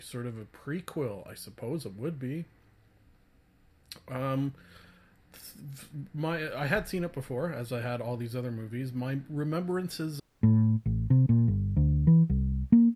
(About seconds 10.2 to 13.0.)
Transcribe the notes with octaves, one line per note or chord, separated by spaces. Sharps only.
A2
A1
C3
A#2
G1
D2
E3
C2
A#3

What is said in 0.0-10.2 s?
Sort of a prequel, I suppose it would be. Um, my I had seen it before, as I had all these other movies. My remembrances